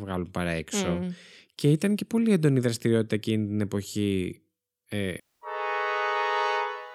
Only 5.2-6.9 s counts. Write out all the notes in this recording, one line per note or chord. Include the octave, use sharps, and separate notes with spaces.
G#4 A4 B4 D#5 A#5 C#6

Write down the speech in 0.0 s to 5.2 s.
βγάλουν παρά έξω. Μμ. Και ήταν και πολύ έντονη δραστηριότητα εκείνη την εποχή ε,